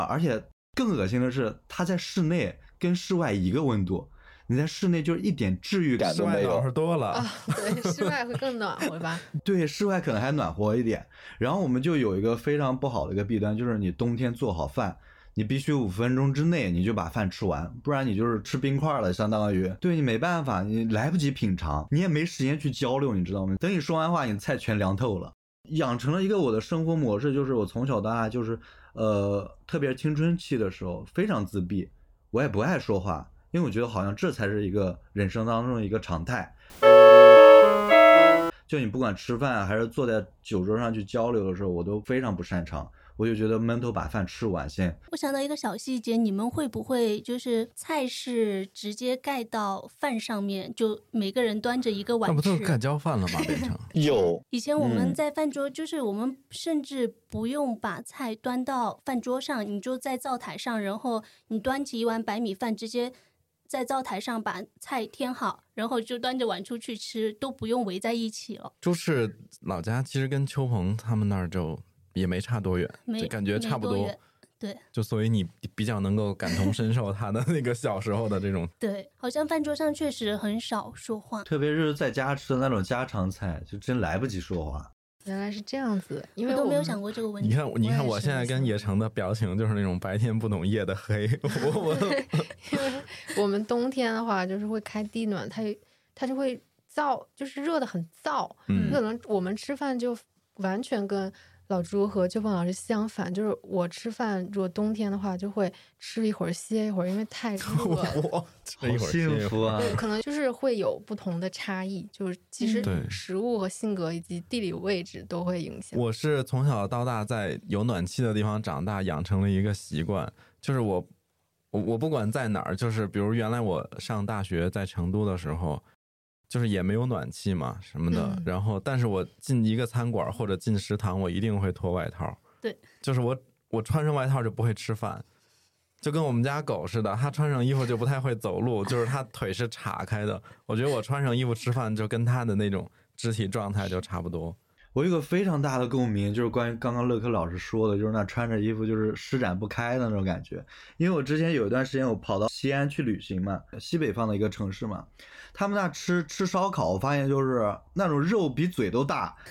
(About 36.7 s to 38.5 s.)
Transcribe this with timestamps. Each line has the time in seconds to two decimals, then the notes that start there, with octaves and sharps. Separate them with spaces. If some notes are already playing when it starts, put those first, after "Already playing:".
36.82 B2 A4 C#5
37.09 B2
37.36 D#4
37.62 G#3
37.89 D#4 C#5 E5
38.15 E3